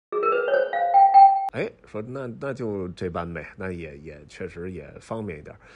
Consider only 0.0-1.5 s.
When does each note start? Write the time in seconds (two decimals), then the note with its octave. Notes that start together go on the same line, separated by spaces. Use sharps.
0.12 G#4
0.23 A#4
0.32 B4
0.48 C#5
0.54 C5
0.73 F5
0.94 G5
1.14 G5